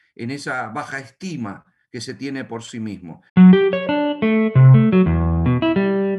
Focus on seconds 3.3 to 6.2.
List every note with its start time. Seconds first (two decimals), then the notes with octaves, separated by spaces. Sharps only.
3.37 F#3
3.53 G4
3.73 C#5
3.89 D4
4.22 A3
4.55 C3
4.74 A3
4.92 F#3
5.06 E2
5.46 B2
5.62 E4
5.76 G3